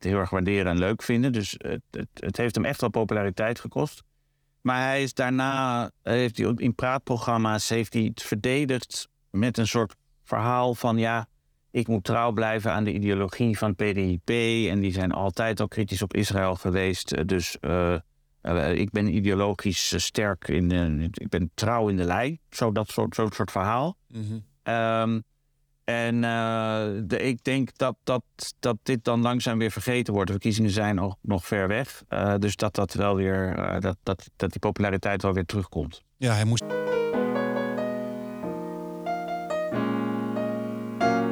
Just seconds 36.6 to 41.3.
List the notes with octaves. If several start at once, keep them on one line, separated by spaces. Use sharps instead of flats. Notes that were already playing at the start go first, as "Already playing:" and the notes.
Already playing: D#3 G#3 D#4
B4
B4
A#4
B2 G#3 B3 B4
C#5
C#5
D#5
F3 A#3 D#4
F5
F5
D#5
A#2 G#3 C#4
D#5
A#2 F#3 A#3 C#4 F5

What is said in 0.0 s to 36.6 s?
heel erg waarderen en leuk vinden. Dus het, het, heeft hem echt wel populariteit gekost. Maar hij is daarna, heeft hij in praatprogramma's, heeft hij het verdedigd met een soort verhaal van ja, ik moet trouw blijven aan de ideologie van PDIP. En die zijn altijd al kritisch op Israël geweest. Dus ik ben ideologisch eh, sterk in, uh, ik ben trouw in de lei. Zo dat soort, soort verhaal. Mm -hmm. um, en de, ik denk dat, dat, dat dit dan langzaam weer vergeten wordt. De verkiezingen zijn nog, nog ver weg. dus dat dat wel weer, dat, dat, dat die populariteit wel weer terugkomt. Ja, hij moest